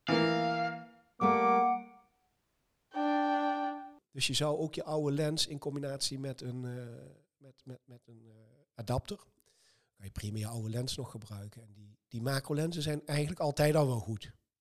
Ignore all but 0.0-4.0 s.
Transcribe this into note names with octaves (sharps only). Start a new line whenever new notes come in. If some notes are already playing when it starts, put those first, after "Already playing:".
E3 A#3 F5
G3 A3 A#3 F#5 D6
D4 G5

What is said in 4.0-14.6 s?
Dus je zou ook je oude lens in combinatie met een, uh, met, met, met een uh, adapter, kan je prima je oude lens nog gebruiken. En die, die macro-lenzen zijn eigenlijk altijd al wel goed.